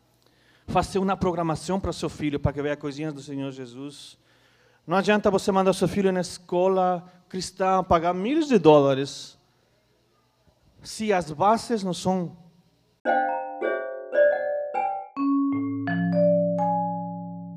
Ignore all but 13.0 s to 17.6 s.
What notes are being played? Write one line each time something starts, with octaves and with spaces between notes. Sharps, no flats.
D4 C5 D#5 F5 G5
A#5
F#4 G#4 C5 C#5 E5
B4 C5 D5 D#5
D#5 F#5
B4 G5 G#5
C#4
A2
F3
D5
G#5